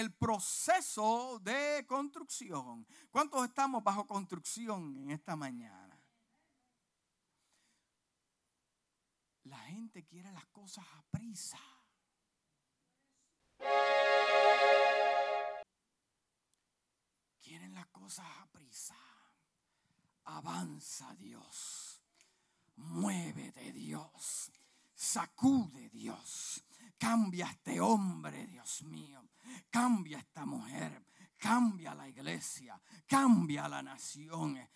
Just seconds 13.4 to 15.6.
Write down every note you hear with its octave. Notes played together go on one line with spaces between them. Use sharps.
G#4 C#5 D#5 F5 G#5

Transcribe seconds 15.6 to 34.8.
Quieren las cosas a prisa. Avanza Dios. Muévete Dios. Sacude Dios. Cambia este hombre, Dios mío. Cambia esta mujer. Cambia la iglesia, cambia la nación.